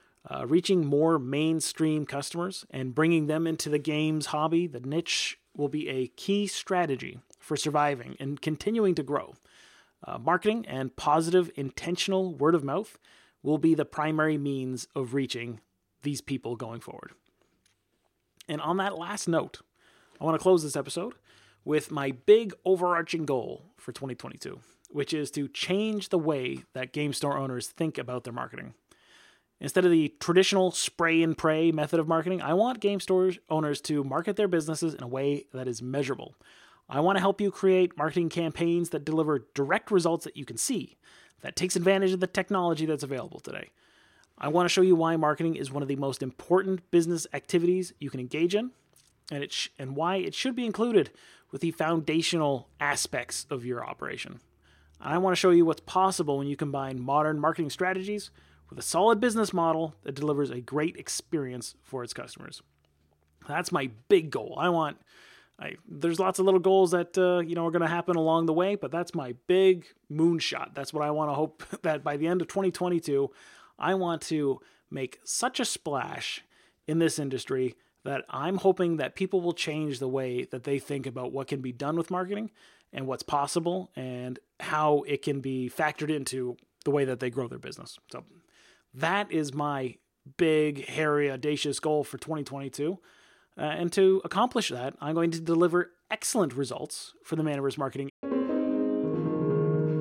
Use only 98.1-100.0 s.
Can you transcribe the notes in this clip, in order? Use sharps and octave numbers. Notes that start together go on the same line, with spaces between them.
C#4
C4
D#4
G#3
D#3
F3
D#3
C#3
D#3
F3
D#3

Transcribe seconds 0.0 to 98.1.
Uh, reaching more mainstream customers and bringing them into the games hobby, the niche will be a key strategy for surviving and continuing to grow. Uh, marketing and positive, intentional word of mouth will be the primary means of reaching these people going forward. And on that last note, I want to close this episode with my big overarching goal for 2022, which is to change the way that game store owners think about their marketing. Instead of the traditional spray and pray method of marketing, I want game stores owners to market their businesses in a way that is measurable. I want to help you create marketing campaigns that deliver direct results that you can see, that takes advantage of the technology that's available today. I want to show you why marketing is one of the most important business activities you can engage in, and it sh- and why it should be included with the foundational aspects of your operation. I want to show you what's possible when you combine modern marketing strategies with a solid business model that delivers a great experience for its customers. That's my big goal. I want. I, there's lots of little goals that uh, you know are going to happen along the way, but that's my big moonshot. That's what I want to hope that by the end of 2022, I want to make such a splash in this industry that I'm hoping that people will change the way that they think about what can be done with marketing and what's possible and how it can be factored into the way that they grow their business. So that is my big, hairy, audacious goal for 2022. Uh, and to accomplish that, I'm going to deliver excellent results for the Manaverse Marketing